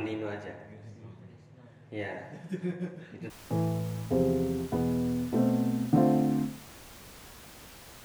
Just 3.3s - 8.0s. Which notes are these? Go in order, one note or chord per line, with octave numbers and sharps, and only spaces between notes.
A2 E3 A3
E2 C3 F3
E2 B2 B3
B2 A3 C4
D3 A3 C4 F4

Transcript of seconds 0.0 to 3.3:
kulino aja. Ya itu